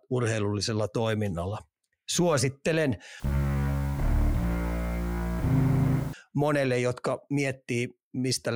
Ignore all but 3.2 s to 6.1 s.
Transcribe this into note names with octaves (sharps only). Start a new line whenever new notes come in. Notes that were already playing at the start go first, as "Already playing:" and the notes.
C#2
D1
A#1
G1 D#2 C3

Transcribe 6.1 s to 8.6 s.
monelle, jotka miettii, mistä